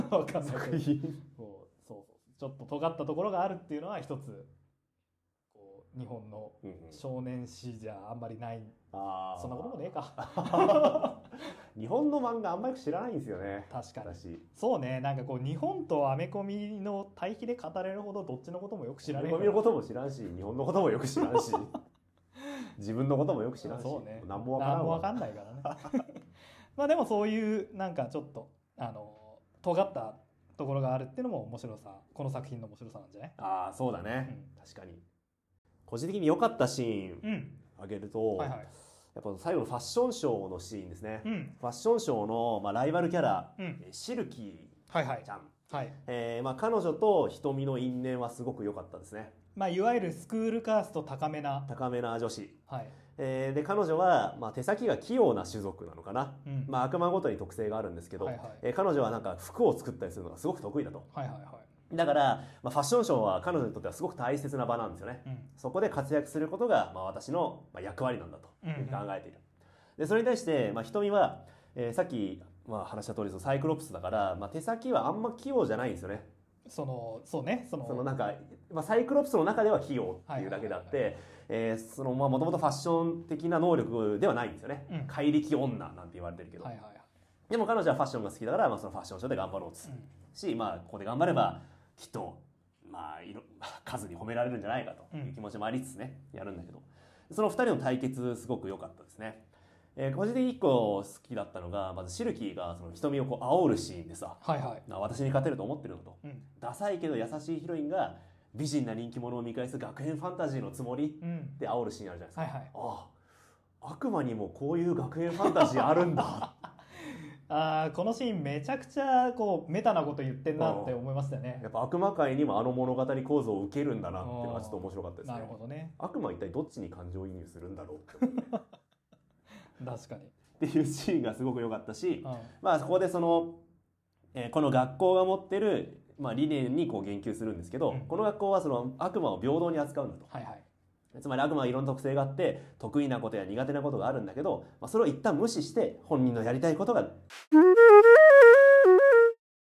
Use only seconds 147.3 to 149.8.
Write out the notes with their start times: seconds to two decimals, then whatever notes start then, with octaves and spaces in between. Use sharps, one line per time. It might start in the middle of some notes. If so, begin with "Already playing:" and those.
147.52 D#4
147.62 F#4
147.76 A#4
147.89 G#4
148.03 A#4
148.16 D#5
148.30 C#5
148.42 A#4
148.54 C#5
148.85 F#4
148.99 C#5
149.12 A#4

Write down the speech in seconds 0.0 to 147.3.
わかんない。うそうそう。ちょっと尖ったところがあるっていうのは一つこう日本のうんうん。少年誌じゃあんまりない。あー。そんなこともねえか。日本の漫画あんまりよく知らないんですよね。確かに。私。そうね。なんかこう日本とアメコミの対比で語れるほどどっちのこともよく知らアメないコミのことも知らんし日本のこともよく知らんし。自分のこともよく知らんし。そうね。何もわからんわ。何もわかんないからねまあでもそういうなんかちょっとあの尖ったところがあるっていうのも面白さこの作品の面白さなんじゃない？ああそうだね、確かに。個人的に良かったシーンうん。挙げると、はいはい。やっぱ最後のファッションショーのシーンですね、うん。ファッションショーの、まあ、ライバルキャラ、うん。えーシルキはいはい。ーちゃん、はい。えーまあ、彼女と瞳の因縁はすごく良かったですね。まあいわゆるスクールカースト高めな高めな女子。はい。えーで彼女は、まあ、手先が器用な種族なのかな、うん。まあ、悪魔ごとに特性があるんですけど、はいはい。えー彼女はなんか服を作ったりするのがすごく得意だと。はいはいはだから、まあ、ファッションショーは彼女にとってはすごく大切な場なんですよね、いうん。そこで活躍することが、まあ、私のまあ役割なんだと考えている、でそれに対して、まあ、瞳は、えーさっき、まあ、話した通りそのサイクロプスだから、まあ、手先はあんま器用じゃないんですよね。そのそうねその。そのなんか、まあ、サイクロプスの中では器用っていうだけであってえーそのまあもともとファッション的な能力ではないんですよね、うん。怪力女なんて言われてるけど、はいはいはい。でも彼女はファッションが好きだから、まあ、そのファッションショーで頑張ろうとするし、まあ、ここで頑張ればきっと、まあ、いろ数に褒められるんじゃないかという気持ちもありつつね、やるんだけど。その2人の対決すごく良かったですね。えー個人的に1個好きだったのがまずシルキーがその瞳をこう煽るシーンでさはいはい「な私に勝てると思ってるの?」と。うん。ダサいけど優しいヒロインが美人な人気者を見返す学園ファンタジーのつもりうん。で煽るシーンあるじゃないですか。はいはい。ああ悪魔にもこういう学園ファンタジーあるんだ。あーこのシーンめちゃくちゃこうメタなこと言ってんなって思いましたよね。やっぱ悪魔界にもあの物語構造を受けるんだなっていうのがちょっと面白かったですね。なるほどね。悪魔は一体どっちに感情移入するんだろうって確かに、ていうシーンがすごく良かったしうん。まあそこでその、えーこの学校が持ってる、まあ、理念にこう言及するんですけど、うん。この学校はその悪魔を平等に扱うんだと。はいはい。つまり悪魔はいろんな特性があって得意なことや苦手なことがあるんだけど、まあ、それを一旦無視して本人のやりたいことが